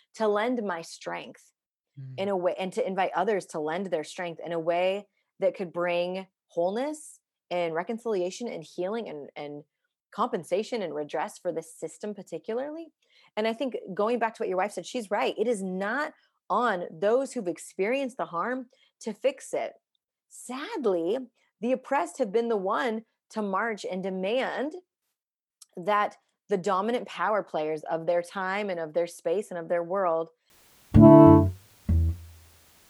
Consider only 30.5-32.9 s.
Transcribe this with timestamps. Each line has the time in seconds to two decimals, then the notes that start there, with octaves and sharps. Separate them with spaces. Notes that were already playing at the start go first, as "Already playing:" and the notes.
30.94 A2 D3 A3 E4
31.26 F#2
31.89 E2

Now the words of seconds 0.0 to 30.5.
to lend my strength mm. in a way and to invite others to lend their strength in a way that could bring wholeness and reconciliation and healing and, and compensation and redress for this system, particularly? And I think going back to what your wife said, she's right. It is not on those who've experienced the harm to fix it. Sadly, the oppressed have been the one to march and demand that the dominant power players of their time and of their space and of their world